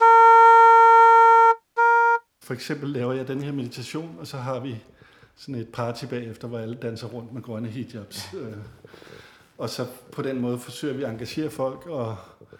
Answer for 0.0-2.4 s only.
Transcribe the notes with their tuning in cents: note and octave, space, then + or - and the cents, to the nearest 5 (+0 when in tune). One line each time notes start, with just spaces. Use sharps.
A#4 -30
A#4 +5